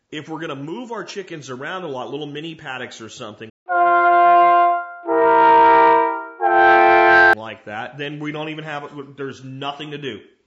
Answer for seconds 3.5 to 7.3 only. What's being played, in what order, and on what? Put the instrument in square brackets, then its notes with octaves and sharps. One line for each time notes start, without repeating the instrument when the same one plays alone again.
[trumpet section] F4 C5 F5
E4 G4 A#4
F4 A4 E5 G5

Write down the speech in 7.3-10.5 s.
like that, then we don't even have, there's nothing to do.